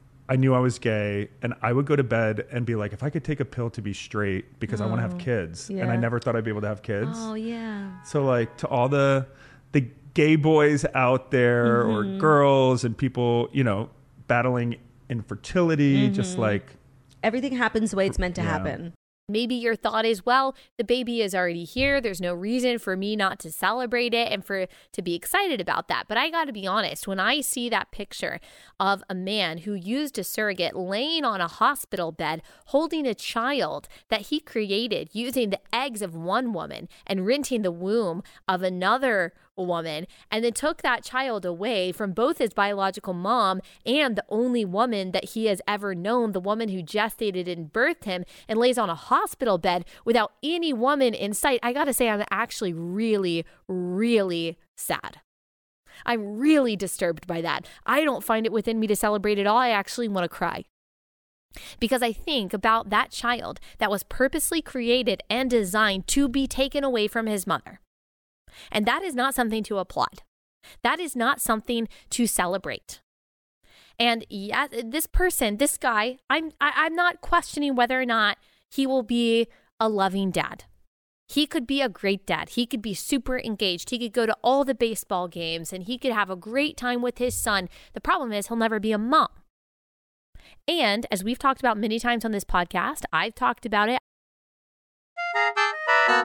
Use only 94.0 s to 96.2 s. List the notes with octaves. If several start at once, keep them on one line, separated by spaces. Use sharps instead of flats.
F5
G#4 F5 A#5
G#4 A5 D6 E6 G6
D#5
B4 D5 E5 A#5 B5
A#3 B3 F#4 A5 E6 F#6